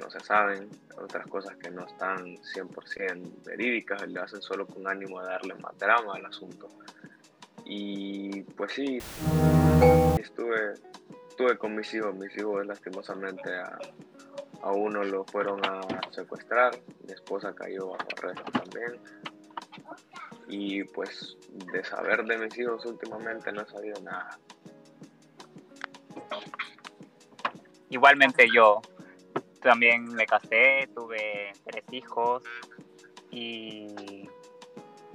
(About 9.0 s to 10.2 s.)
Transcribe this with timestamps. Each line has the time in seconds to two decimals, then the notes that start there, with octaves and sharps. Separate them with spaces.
9.20 E2 D#3
9.81 B4 G5 G#5